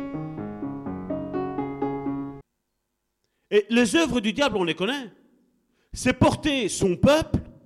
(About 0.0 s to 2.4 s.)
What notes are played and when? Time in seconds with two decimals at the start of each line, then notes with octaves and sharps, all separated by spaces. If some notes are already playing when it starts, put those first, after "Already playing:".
Already playing: C#4
0.14 D#3
0.37 G#2
0.62 C#3
0.86 F#2
1.10 C#3 D#4
1.34 C#3 F#4
1.58 C#3 G#4
1.82 C#3 G#4
2.06 C#3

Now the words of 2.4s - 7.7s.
Et les œuvres du diable, on les connaît. C'est porter son peuple